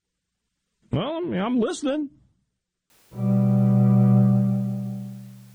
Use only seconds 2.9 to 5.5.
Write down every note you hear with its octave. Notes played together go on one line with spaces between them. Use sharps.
B2 G3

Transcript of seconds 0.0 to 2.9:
Well, I mean, I'm listening.